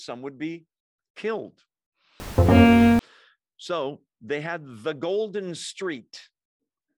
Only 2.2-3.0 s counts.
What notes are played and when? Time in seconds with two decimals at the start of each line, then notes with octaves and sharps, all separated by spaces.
2.38 F2
2.48 F#2 A#3